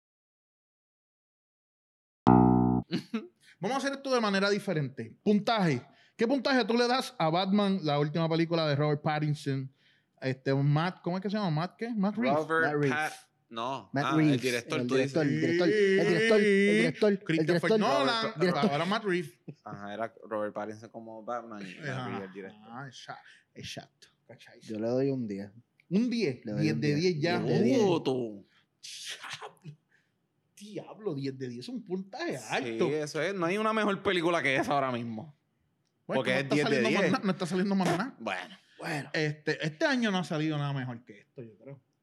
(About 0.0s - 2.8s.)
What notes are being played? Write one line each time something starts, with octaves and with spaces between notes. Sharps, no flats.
B1